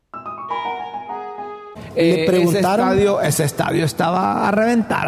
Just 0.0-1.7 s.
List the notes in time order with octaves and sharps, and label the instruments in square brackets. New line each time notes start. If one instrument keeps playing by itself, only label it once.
[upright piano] E6
D#6
C#6
[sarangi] A#4 [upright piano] G#5 B5
[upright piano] F#5 A#5
[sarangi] A#4 [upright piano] G#5
[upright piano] G#5
[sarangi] G#4 [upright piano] F#5 A#5
[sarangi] G#4 [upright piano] G#5